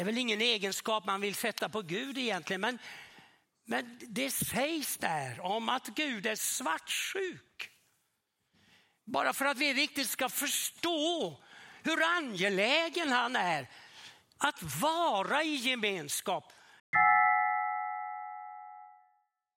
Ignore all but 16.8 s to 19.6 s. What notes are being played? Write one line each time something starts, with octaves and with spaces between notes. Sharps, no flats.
F#5 G#5 E6 A6 B6 C7